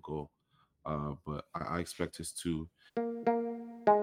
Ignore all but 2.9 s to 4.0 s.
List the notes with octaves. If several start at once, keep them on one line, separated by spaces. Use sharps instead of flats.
A#3
A#3
G#3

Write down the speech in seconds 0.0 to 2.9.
a goal. Uh, but I, I, expect us to